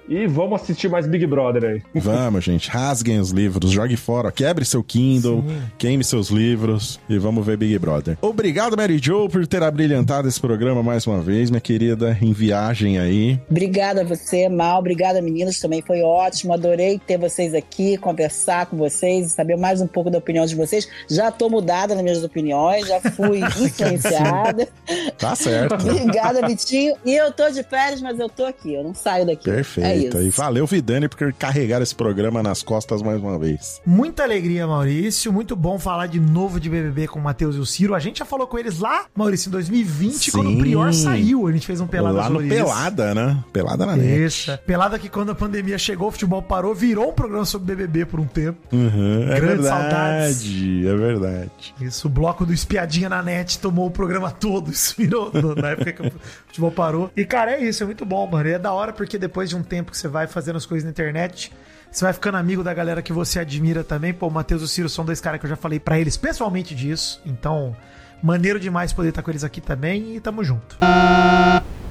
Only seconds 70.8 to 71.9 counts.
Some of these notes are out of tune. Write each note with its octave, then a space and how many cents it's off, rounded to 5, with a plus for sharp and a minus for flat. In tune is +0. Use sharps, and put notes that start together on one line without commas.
F#3 -30 F4 +0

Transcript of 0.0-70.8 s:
E vamos assistir mais Big Brother aí. Vamos, gente. Rasguem os livros, jogue fora, quebre seu Kindle, Sim. queime seus livros e vamos ver Big Brother. Obrigado, Mary Jo, por ter abrilhantado esse programa mais uma vez, minha querida, em viagem aí. Obrigada a você, Mal. Obrigada, meninos. Também foi ótimo. Adorei ter vocês aqui, conversar com vocês, saber mais um pouco da opinião de vocês. Já tô mudada nas minhas opiniões, já fui influenciada. tá certo. Obrigada, Vitinho. E eu tô de férias, mas eu tô aqui. Eu não saio daqui. Perfeito. É isso. E valeu, Vidani, por carregar esse programa nas costas mais uma vez. Muita alegria, Maurício. Muito bom falar de novo de BBB com o Matheus e o Ciro. A gente já falou com eles lá, Maurício, em 2020, Sim. quando o Prior saiu. A gente fez um Pelada Lá no Pelada, né? Pelada na Isso. net. Pelada que quando a pandemia chegou, o futebol parou, virou um programa sobre BBB por um tempo. Uhum, é verdade, saudades. é verdade. Isso, o bloco do Espiadinha na net tomou o programa todo. Isso virou na época que o futebol parou. E, cara, é isso, é muito bom, mano. E é da hora porque depois de um tempo que você vai fazendo as coisas na internet, você vai ficando amigo da galera que você admira também. Pô, o Matheus e o Ciro são dois caras que eu já falei para eles pessoalmente disso. Então, Maneiro demais poder estar com eles aqui também e tamo junto.